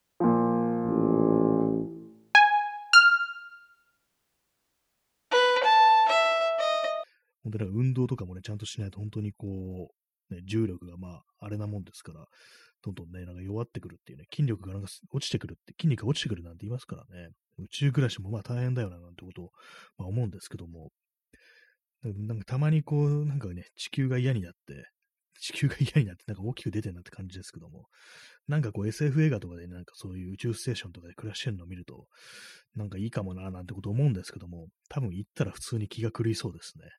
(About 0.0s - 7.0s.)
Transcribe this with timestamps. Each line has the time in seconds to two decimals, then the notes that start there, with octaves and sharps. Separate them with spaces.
0.20 A#2 F3
0.86 A1
2.35 G#5
2.93 F6
5.31 B4
5.63 A5
6.08 E5
6.59 D#5